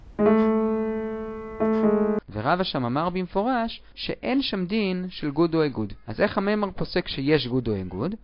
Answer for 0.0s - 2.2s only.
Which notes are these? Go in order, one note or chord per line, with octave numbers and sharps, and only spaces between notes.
G#3
A3
A3
G#3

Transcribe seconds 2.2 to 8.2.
ורבא שם אמר במפורש שאין שם דין של גוד או איגוד. אז איך אמימר פוסק שיש גוד או איגוד?